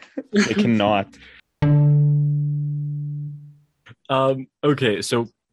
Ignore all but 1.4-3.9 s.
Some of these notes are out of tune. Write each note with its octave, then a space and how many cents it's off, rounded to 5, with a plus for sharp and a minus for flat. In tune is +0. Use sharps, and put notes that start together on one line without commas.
D3 -5